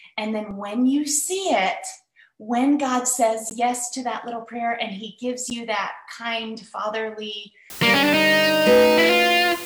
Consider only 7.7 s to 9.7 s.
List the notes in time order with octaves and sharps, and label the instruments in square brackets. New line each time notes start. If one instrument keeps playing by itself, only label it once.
[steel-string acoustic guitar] G2 D3 G3 [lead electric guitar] A#3
[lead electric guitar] C#4
D4
D#4
[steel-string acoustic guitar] A3 C#4 F#4 B4 D#5
[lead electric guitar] E4
F4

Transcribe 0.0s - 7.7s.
And then when you see it, when God says yes to that little prayer and He gives you that kind, fatherly